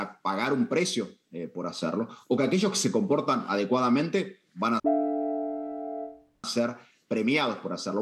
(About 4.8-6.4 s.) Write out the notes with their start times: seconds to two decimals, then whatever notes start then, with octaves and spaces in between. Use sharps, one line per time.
4.84 D4 A4 E5 F5 G5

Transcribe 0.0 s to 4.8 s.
pagar un precio eh, por hacerlo, o que aquellos que se comportan adecuadamente van a